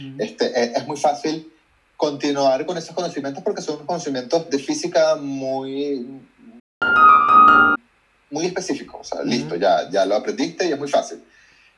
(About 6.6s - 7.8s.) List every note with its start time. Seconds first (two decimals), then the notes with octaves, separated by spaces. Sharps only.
6.82 F6
6.96 D#6
7.09 D6
7.29 D#6
7.48 F6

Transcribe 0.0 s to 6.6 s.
este, es, es, muy fácil continuar con esos conocimientos porque son conocimientos de física muy,